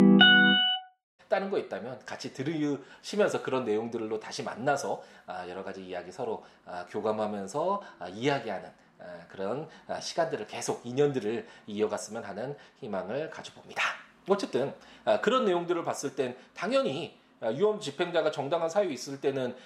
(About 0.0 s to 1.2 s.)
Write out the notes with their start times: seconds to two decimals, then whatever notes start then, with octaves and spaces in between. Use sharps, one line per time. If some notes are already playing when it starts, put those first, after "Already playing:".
Already playing: E3 G3 B3
0.21 F#5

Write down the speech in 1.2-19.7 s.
다른 거 있다면 같이 들으시면서 그런 내용들로 다시 만나서 아, 여러 가지 이야기 서로 아, 교감하면서 이야기하는 그런 시간들을 계속 인연들을 이어갔으면 하는 희망을 가져봅니다. 어쨌든 그런 내용들을 봤을 땐 당연히 유언 집행자가 정당한 사유 있을 때는